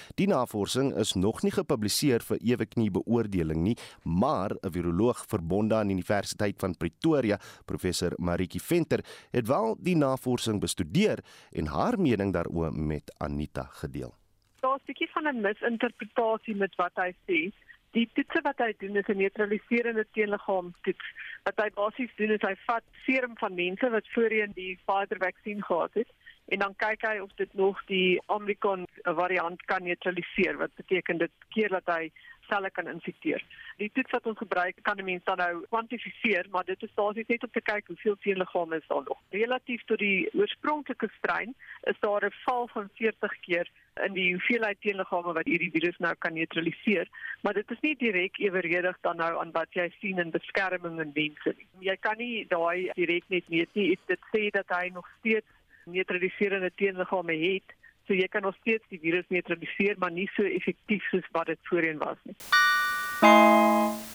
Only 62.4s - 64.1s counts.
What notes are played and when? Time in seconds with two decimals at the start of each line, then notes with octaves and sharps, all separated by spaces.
62.52 D6 F#6 A#6
63.22 A3 E4 D#5 G#5 C6 C7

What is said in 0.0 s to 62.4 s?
Die navorsing is nog nie gepubliseer vir eweknie beoordeling nie, maar 'n viroloog verbonde aan die Universiteit van Pretoria, professor Maritjie Venter, het wel die navorsing bestudeer en haar mening daaroor met Anita gedeel daar's 'n bietjie van 'n misinterpretasie met wat hy sê. Die toetse wat hy doen is 'n neutraliserende teenliggaam toets. Wat hy basies doen is hy vat serum van mense wat voorheen die Pfizer-vaksin gehad het en dan kyk hy of dit nog die Omicron variant kan neutraliseer. Wat beteken dit keer dat hy selle kan infekteer. Die toets wat ons gebruik kan 'n mens dan nou kwantifiseer, maar dit is basies net om te kyk hoeveel teenliggame is daar nog. Relatief tot die oorspronklike strain is daar 'n val van 40 keer in die hoeveelheid teenliggame wat hierdie virus nou kan neutraliseer, maar dit is nie direk eweredig dan nou aan wat jy sien in beskerming in mense nie. Jy kan nie daai direk net meet nie. Dit sê dat hy nog steeds neutraliserende teenliggame het So jy kan nog steeds die virus neutraliseer, maar nie so effektief soos wat dit voorheen was nie.